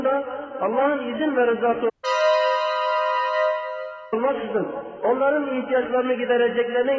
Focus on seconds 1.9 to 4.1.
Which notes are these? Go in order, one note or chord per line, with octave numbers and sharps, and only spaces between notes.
C5 D#5 B5 F6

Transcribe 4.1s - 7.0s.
olmaksızın onların ihtiyaçlarını gidereceklerine